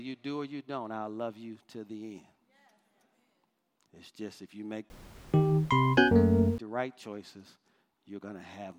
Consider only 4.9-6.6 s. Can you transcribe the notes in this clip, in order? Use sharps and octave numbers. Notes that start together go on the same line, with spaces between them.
D#3 G4
C3 B5 C6
B3 C#4 F#4 G#5 F#6 G6
F#2 A3 A#3 A#4